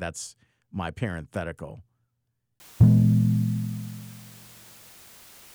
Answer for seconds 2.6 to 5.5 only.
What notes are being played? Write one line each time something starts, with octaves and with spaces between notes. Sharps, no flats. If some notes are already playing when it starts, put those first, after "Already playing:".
A#2 E3 G#3 B3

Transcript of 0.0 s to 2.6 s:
That's my parenthetical.